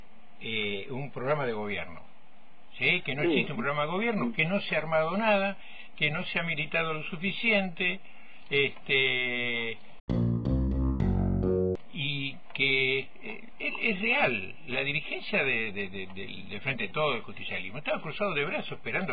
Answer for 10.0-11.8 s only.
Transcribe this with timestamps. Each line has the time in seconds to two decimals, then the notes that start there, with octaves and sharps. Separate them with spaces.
10.09 A#1
10.45 C2
10.71 C2
11.00 F#1
11.43 F#2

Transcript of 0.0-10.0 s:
eh, un programa de gobierno. ¿sí? Que no existe un programa de gobierno, que no se ha armado nada, que no se ha militado lo suficiente, este